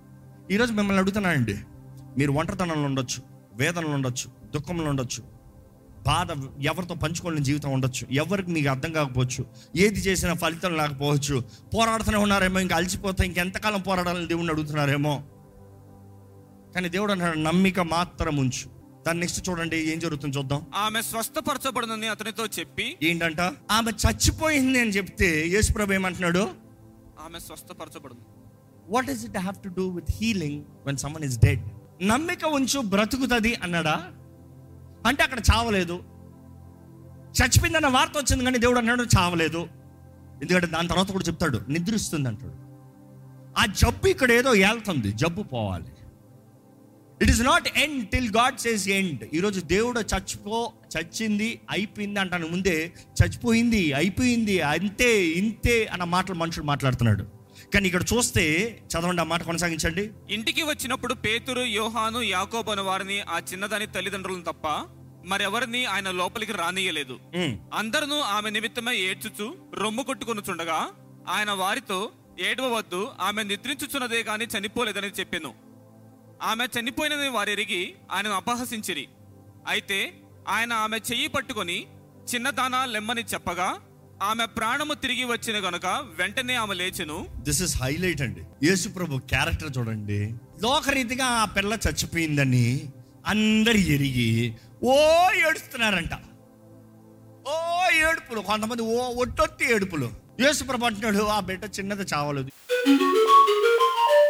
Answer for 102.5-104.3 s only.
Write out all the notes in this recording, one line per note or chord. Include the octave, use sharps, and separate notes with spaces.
B4
C#4
F#4
A4
C#6
G#4
A#4
C6
A#5
D5